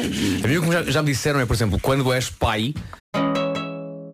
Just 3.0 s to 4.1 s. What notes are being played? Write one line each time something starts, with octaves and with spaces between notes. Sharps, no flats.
E3 G#3 C#4 D#5 F#5
C#5 E5
C#5 E5